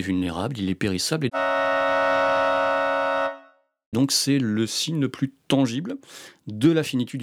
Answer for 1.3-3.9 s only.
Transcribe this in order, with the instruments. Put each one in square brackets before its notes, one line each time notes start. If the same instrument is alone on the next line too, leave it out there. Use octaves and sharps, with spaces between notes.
[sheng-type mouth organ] C#4 D#5 E5 F#5 A#5